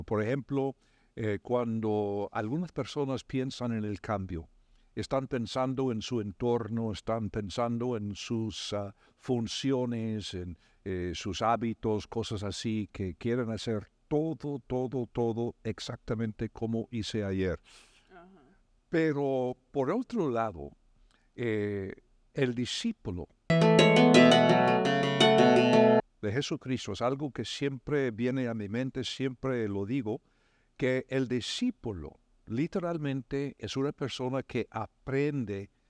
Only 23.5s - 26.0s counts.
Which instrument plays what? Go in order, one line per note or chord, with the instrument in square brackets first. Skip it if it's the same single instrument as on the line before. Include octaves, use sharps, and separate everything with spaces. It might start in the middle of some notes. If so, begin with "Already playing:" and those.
Already playing: [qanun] E3 E5
A3
G#3 C#5
B3
B2 E5
B2 F#5
F#3
A3
C#3
C#3
A3 F#5
B2
B2
A3